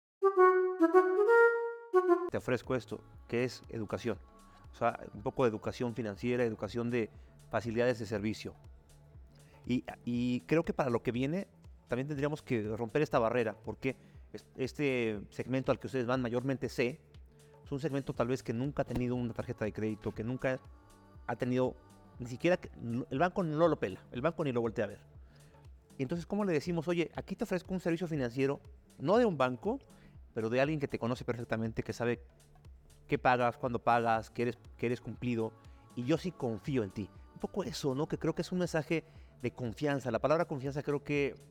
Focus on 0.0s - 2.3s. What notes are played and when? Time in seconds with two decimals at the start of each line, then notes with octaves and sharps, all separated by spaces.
0.22 G4
0.36 F#4
0.80 E4
0.93 F#4
1.17 G#4
1.26 A#4
1.93 F#4
2.07 F4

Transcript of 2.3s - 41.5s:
te ofrezco esto, que es educación. O sea, un poco de educación financiera, educación de facilidades de servicio. Y, creo que para lo que viene también tendríamos que romper esta barrera, porque este segmento al que ustedes van mayormente C, es un segmento tal vez que nunca ha tenido una tarjeta de crédito, que nunca ha tenido, ni siquiera, el banco no lo pela, el banco ni lo voltea a ver. Entonces, ¿cómo le decimos, oye, aquí te ofrezco un servicio financiero, no de un banco, pero de alguien que te conoce perfectamente, que sabe qué pagas, cuándo pagas, que eres, cumplido. Y yo sí confío en ti. Un poco eso, ¿no? Que creo que es un mensaje de confianza. La palabra confianza creo que,